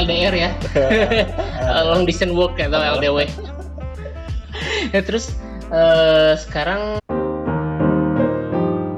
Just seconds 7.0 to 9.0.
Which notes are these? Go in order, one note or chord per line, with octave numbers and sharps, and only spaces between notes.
D#2 D#3 C4 G4
D#2 D#3 A#3
D#2 D#3 G3 C4 D#4
A#2 A#3 D#4 C5
G2 F3 D#4 G4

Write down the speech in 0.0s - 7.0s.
LDR ya. Long distance work atau LDW ya terus eh, sekarang